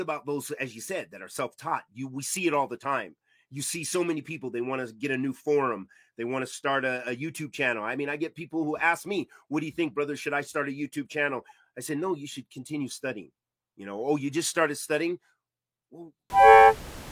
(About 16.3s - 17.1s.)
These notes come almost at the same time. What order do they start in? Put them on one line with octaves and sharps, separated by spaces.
B5 G5 C#5 A4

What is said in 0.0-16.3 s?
about those as you said that are self-taught you we see it all the time you see so many people they want to get a new forum they want to start a, a, youtube channel. I mean i get people who ask me what do you think brother? Should i start a youtube channel? I said no you should continue studying. You know oh you just started studying? Well